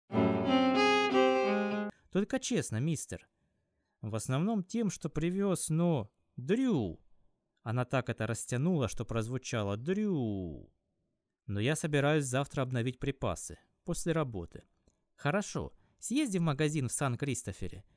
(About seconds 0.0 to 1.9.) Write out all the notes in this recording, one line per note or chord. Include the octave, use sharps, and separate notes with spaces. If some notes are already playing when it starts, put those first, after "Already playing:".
F#2 A2 G3
C4 C#4
G#4
C4 G4 C5
G#3